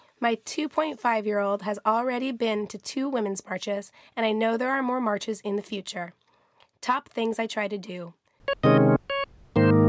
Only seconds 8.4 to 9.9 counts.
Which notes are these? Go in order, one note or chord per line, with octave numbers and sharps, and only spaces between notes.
C#5
C3 D#3 G#3 C#4 D#5
C#5
G#2 D#3 A#3 C5